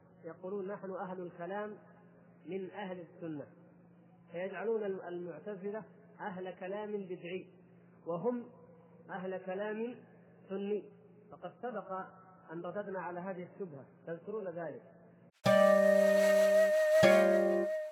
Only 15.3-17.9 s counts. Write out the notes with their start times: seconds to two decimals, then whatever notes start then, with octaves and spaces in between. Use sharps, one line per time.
15.46 G3 D5 D#5
17.03 G3 F4 C#5